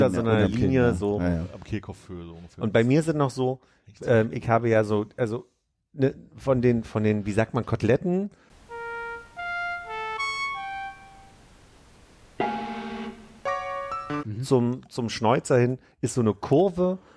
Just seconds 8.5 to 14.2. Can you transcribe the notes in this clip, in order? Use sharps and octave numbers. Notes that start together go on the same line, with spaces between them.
A#4
F5
A4
C#6
G5
A3 A#3 G4 F5 G#5
C#5 F#5 C#6 D6 A#6
E6
D3 D6